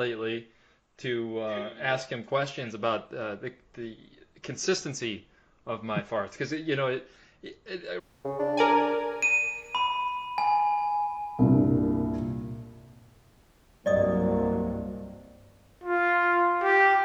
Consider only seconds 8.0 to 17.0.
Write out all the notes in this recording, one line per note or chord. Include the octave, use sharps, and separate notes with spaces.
C#3
D4
A#4 D5 G#5
D#7
B5
G#5
C2 G2 A#2
C2 G2 F#3 A#3 D5 D#5 D#6
F4
G4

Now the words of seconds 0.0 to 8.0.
lately to uh, ask him questions about uh, the the consistency of my farts because you know it, it, a